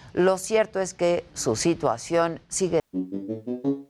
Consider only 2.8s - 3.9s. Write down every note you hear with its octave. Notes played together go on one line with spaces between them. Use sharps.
F#2
G2
A2
B2
C#3